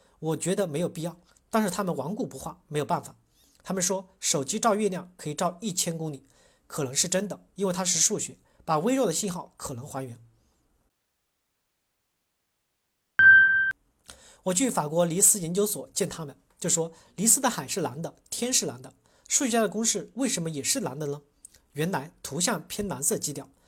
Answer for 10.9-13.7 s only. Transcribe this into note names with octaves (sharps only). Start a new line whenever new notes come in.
G6